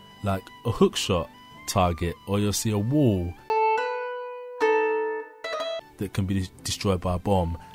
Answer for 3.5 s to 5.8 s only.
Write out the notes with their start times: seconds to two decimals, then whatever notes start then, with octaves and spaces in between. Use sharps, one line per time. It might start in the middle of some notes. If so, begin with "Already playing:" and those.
Already playing: A4
3.78 B4
4.61 D#4 A4
5.44 E5
5.53 D#5
5.60 E5